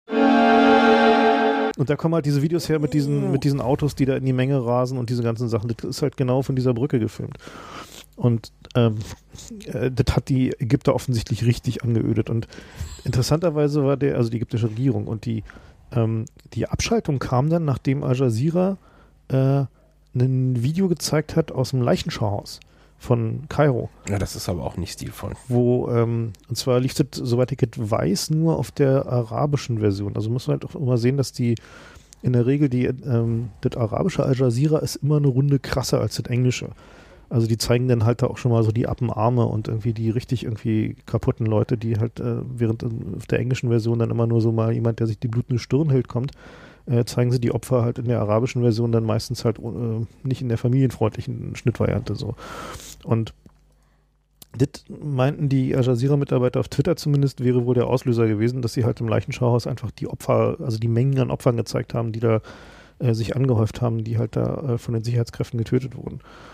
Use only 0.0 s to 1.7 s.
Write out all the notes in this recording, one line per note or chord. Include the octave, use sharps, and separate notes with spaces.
A#3 C#4 D#4 A4 F5 G5